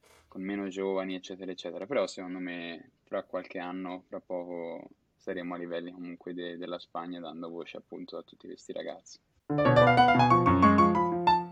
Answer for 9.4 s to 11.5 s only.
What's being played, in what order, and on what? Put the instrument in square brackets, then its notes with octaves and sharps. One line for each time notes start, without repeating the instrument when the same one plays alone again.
[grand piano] D3
D5
B2 C#5
D5
B3
F5
B3 F#5
F5
B2 G#5
F3 C#6
F#2 C#6
G#3 C#6
F3 C#6
F3 B5
F3
A5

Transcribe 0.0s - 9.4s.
con meno giovani, eccetera, eccetera. Però secondo me tra qualche anno, fra poco, saremo a livelli comunque de- della Spagna dando voce appunto a tutti questi ragazzi.